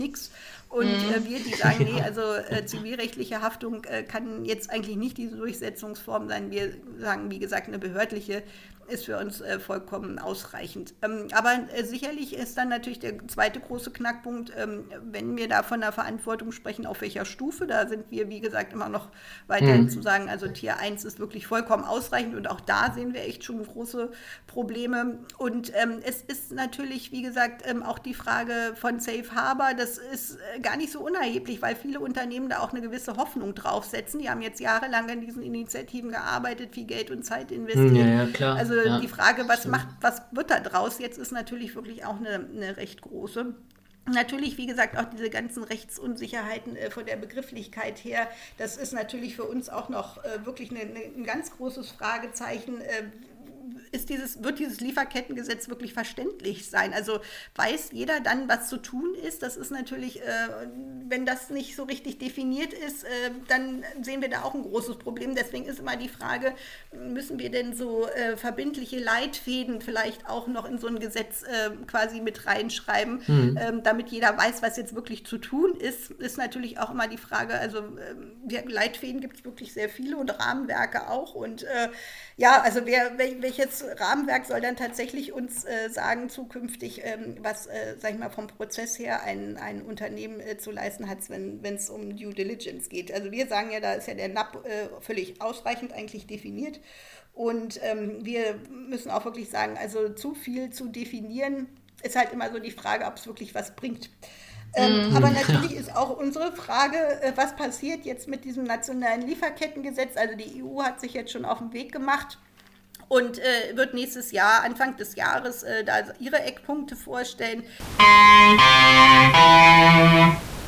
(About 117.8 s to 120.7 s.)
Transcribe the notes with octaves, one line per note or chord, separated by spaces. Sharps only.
G#3
C3
E3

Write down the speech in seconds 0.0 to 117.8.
nichts. Und mhm. äh, wir, die sagen, nee, also äh, zivilrechtliche Haftung äh, kann jetzt eigentlich nicht diese Durchsetzungsform sein. Wir sagen, wie gesagt, eine behördliche ist für uns äh, vollkommen ausreichend. Ähm, aber äh, sicherlich ist dann natürlich der zweite große Knackpunkt, ähm, wenn wir da von der Verantwortung sprechen, auf welcher Stufe. Da sind wir, wie gesagt, immer noch weiterhin mhm. zu sagen, also Tier 1 ist wirklich vollkommen ausreichend und auch da sehen wir echt schon große Probleme. Und ähm, es ist natürlich, wie gesagt, ähm, auch die Frage von Safe Harbor, das ist äh, gar nicht so unerheblich, weil viele Unternehmen da auch eine gewisse Hoffnung draufsetzen. Die haben jetzt jahrelang an diesen Initiativen gearbeitet, viel Geld und Zeit investiert. Ja, ja, klar. Also ja, die Frage, was stimmt. macht, was wird da draus jetzt, ist natürlich wirklich auch eine, eine recht große. Natürlich, wie gesagt, auch diese ganzen Rechtsunsicherheiten äh, von der Begrifflichkeit her, das ist natürlich für uns auch noch äh, wirklich eine, eine, ein ganz großes Fragezeichen. Äh, ist dieses, wird dieses Lieferkettengesetz wirklich verständlich sein? Also weiß jeder dann, was zu tun ist? Das ist natürlich, äh, wenn das nicht so richtig definiert ist, äh, dann sehen wir da auch ein großes Problem. Deswegen ist immer die Frage, müssen wir denn so äh, verbindliche Leitfäden vielleicht auch noch in so ein Gesetz äh, quasi mit reinschreiben, mhm. Ähm, damit jeder weiß, was jetzt wirklich zu tun ist? Ist natürlich auch immer die Frage, also ähm, Leitfäden gibt es wirklich sehr viele und Rahmenwerke auch. Und äh, ja, also wer, welches Rahmenwerk soll dann tatsächlich uns äh, sagen zukünftig, ähm, was, äh, sag ich mal, vom Prozess her ein, ein Unternehmen äh, zu leisten hat, wenn es um Due Diligence geht. Also wir sagen ja, da ist ja der NAP äh, völlig ausreichend eigentlich definiert. Und ähm, wir müssen auch wirklich sagen, also zu viel zu definieren, ist halt immer so die Frage, ob es wirklich was bringt. Ähm, mm, aber natürlich ja. ist auch unsere Frage, äh, was passiert jetzt mit diesem nationalen Lieferkettengesetz? Also die EU hat sich jetzt schon auf den Weg gemacht und äh, wird nächstes Jahr, Anfang des Jahres, äh, da ihre Eckpunkte vorstellen.